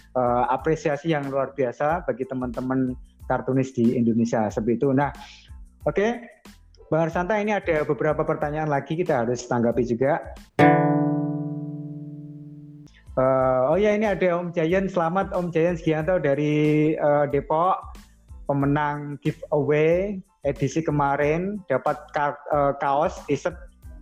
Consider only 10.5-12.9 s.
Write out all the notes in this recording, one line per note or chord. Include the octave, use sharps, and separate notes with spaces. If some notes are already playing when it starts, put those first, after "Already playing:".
D3 E3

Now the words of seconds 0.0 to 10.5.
uh, apresiasi yang luar biasa bagi teman-teman kartunis di Indonesia seperti itu. Nah, oke. Okay. Bang Hersanta ini ada beberapa pertanyaan lagi kita harus tanggapi juga.